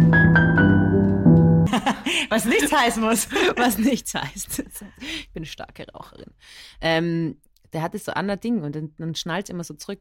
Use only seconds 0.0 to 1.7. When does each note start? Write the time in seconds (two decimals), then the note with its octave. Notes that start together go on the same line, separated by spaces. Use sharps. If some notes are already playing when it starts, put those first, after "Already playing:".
Already playing: A1 E3 A6
0.13 G#6
0.23 A1
0.36 G6
0.58 G2 F#6
0.92 G3
1.26 E3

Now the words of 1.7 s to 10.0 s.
Was nichts heißen muss. Was nichts heißt. Ich bin eine starke Raucherin. Ähm, der hat das so andere Ding und dann, dann schnallt es immer so zurück.